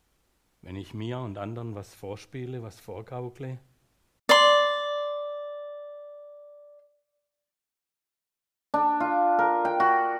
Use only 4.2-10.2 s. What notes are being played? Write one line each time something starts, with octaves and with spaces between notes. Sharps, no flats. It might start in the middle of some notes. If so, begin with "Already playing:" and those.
D5 C6
D4
F4
A#4
G5
F#4